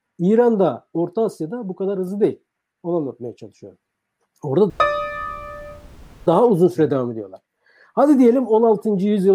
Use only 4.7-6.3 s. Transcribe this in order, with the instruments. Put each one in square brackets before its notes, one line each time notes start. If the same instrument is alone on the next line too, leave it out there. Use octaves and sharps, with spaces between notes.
[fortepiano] D5 D#6